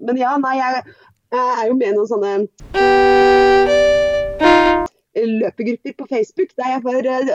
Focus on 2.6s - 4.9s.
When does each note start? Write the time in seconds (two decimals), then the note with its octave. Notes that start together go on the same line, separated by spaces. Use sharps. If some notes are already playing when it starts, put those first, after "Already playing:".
2.75 B3 G4
3.68 D5
4.40 D#4 F4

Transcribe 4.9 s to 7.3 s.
løpegrupper på Facebook der jeg får